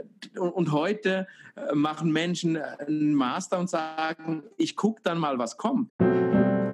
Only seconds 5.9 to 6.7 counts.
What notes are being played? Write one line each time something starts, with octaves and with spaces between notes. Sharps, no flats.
B2 F#3 A3 C4
B2 G3 A3 C4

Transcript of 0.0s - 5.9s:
Und heute äh, machen Menschen einen Master und sagen, ich gucke dann mal, was kommt.